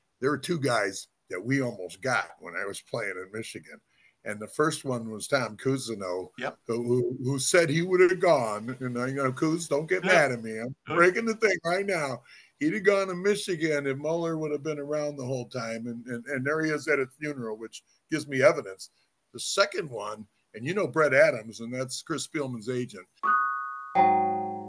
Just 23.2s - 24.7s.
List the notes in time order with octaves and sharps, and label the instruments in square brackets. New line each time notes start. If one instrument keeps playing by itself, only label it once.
[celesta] C#6 D#6 F#6
[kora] G#2 F#3 [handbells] G5 A#5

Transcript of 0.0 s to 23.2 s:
there were two guys that we almost got when I was playing in Michigan. And the first one was Tom Cousineau, yep. who, who said he would have gone. And I you know, Coos, don't get yep. mad at me. I'm breaking the thing right now. He'd have gone to Michigan if Moeller would have been around the whole time. And, and, and there he is at a funeral, which gives me evidence. The second one and you know Brett Adams, and that's Chris Spielman's agent.